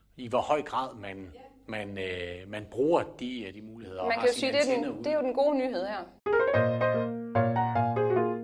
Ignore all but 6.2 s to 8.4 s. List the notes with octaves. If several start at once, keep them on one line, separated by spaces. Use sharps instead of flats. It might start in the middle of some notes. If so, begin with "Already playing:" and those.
G#4
A#4
C5
C#5
A#2 C5 D#5
C5 D#5
A#3
A#2 C#5 F5
F#5 A#5
A#2 F5 G#5
G#4 C5
F#4
A#3 F4 G#4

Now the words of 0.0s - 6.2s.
i hvor høj grad man, ja. man, øh, man bruger de, de muligheder. Man kan jo sige, det er, den, det er jo den gode nyhed her.